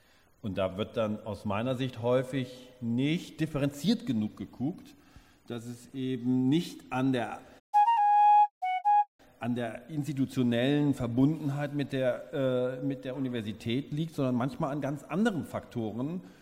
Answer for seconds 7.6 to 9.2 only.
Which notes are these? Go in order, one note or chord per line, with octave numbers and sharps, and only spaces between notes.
G#5
A#5
G#5
F#5
G#5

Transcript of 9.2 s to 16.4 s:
an der institutionellen Verbundenheit mit der, äh, mit der Universität liegt, sondern manchmal an ganz anderen Faktoren,